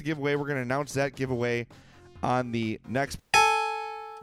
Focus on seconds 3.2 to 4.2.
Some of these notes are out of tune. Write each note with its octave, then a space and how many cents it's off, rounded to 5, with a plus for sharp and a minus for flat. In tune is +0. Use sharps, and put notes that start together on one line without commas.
A4 +0 G#5 +0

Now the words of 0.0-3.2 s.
give away. We're going to announce that giveaway on the next